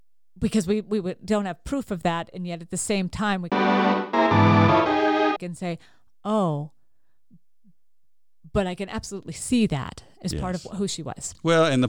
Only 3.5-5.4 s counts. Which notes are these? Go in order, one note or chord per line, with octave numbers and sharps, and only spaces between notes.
G3 A3 B3 D4 F#4
A#3 E4 G#4 C5 A#5
G#2 D3 E3 B3 A5 D6
E4 F4 A4 B4 C#5 D#5
D#4 G4 G#4